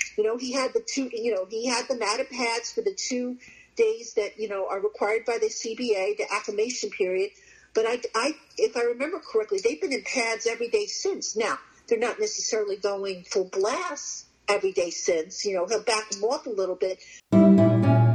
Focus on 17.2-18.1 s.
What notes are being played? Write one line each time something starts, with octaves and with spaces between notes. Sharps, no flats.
G3 E4
A#2 E4
A#2 C#4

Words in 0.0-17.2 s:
You know, he had the two, you know, he had the matted pads for the two days that, you know, are required by the CBA, the acclimation period. But I, I, if I remember correctly, they've been in pads every day since. Now, they're not necessarily going full blast every day since. You know, he'll back them off a little bit.